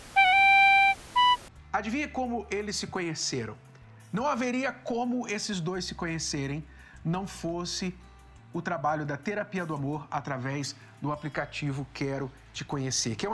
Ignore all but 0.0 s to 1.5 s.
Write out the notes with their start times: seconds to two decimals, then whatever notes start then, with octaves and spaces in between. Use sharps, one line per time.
0.16 G5
0.24 F#5
0.33 G5
1.16 B5